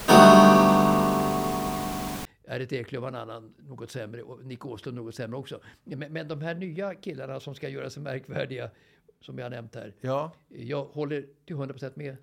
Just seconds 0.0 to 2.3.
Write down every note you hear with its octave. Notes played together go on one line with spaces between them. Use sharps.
D3 F#3 G3 A3 B3 D#4